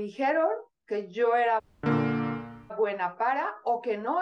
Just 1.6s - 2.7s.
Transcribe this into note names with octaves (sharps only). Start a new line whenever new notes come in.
A#2 D3 A#3